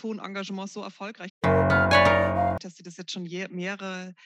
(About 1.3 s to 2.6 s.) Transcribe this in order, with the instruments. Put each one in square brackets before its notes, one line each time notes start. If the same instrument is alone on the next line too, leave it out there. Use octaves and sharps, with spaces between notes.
[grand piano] F#1 [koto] C#3 [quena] A#4
[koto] B3 [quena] F6
[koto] B4 C#5 G#5 [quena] D5
[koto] D#4 A#4
[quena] F5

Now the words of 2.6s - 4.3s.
dass sie das jetzt schon mehrere